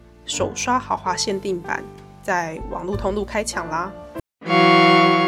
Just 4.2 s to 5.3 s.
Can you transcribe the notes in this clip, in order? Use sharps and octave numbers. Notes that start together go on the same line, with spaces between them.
E3 F#3 F5 C#6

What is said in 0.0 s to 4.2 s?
首刷豪华限定版在网络通路开抢啦。